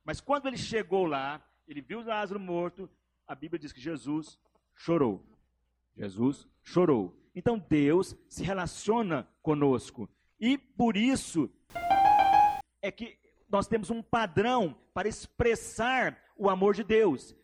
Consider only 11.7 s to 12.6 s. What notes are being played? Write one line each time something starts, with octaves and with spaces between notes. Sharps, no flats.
F5
G5
G#5
G5
G#5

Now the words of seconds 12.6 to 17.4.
é que nós temos um padrão para expressar o amor de Deus.